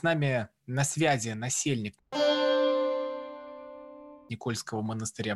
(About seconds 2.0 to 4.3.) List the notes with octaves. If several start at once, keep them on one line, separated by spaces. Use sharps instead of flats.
C4 D4